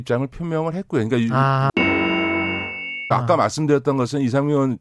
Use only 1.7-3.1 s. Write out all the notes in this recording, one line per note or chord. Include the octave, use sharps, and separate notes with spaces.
F#1 C#2 E4 C#7 E7 F7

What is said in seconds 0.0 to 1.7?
입장을 표명을 했고요. 그러니까 이- 아.